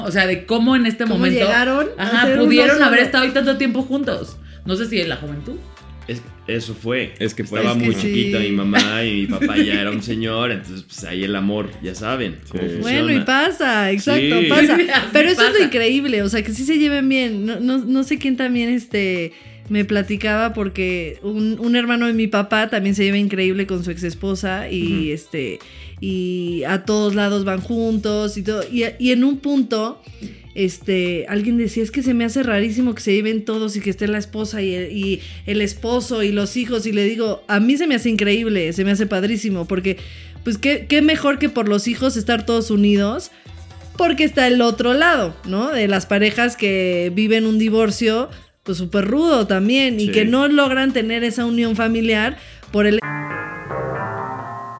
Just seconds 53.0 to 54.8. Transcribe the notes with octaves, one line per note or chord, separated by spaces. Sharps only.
D3 G#3 D4
G#1 F3 G#4 A4
C2 D#3 F#3
A2 F#3 G3
C3
A#2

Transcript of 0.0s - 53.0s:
O sea, de cómo en este ¿Cómo momento llegaron ajá, pudieron haber estado ahí tanto tiempo juntos. No sé si en la juventud. Es- eso fue. Es que fue. Estaba Es que muy sí. chiquita mi mamá y mi papá ya era un señor, entonces pues ahí el amor, ya saben Sí. Bueno, y pasa, exacto, Sí. pasa. Pero eso es lo increíble, o sea, que sí se lleven bien. No, no, no sé quién también este, me platicaba porque un, un hermano de mi papá también se lleva increíble con su ex esposa y este y a todos lados van juntos y todo. Y, y en un punto, este, alguien decía, es que se me hace rarísimo que se lleven todos y que esté la esposa y el, y el esposo y los hijos. Y le digo, a mí se me hace increíble, se me hace padrísimo, porque pues qué, qué mejor que por los hijos estar todos unidos. Porque está el otro lado, ¿no? De las parejas que viven un divorcio, pues súper rudo también, y que no logran tener esa unión familiar por el